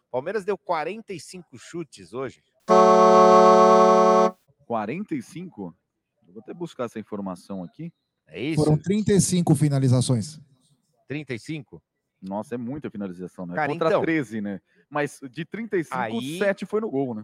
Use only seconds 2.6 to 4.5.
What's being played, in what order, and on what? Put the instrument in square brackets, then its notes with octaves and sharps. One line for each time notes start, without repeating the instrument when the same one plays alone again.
[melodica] F#3 A3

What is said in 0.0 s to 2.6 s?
Palmeiras deu 45 chutes hoje.